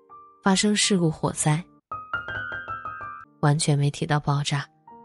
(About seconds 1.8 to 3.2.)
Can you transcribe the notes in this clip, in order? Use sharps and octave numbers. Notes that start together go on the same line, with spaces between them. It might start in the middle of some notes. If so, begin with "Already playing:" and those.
D#6
F6
G6
F#6
G6
E6
D#6
D6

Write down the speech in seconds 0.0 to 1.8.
发生事故火灾。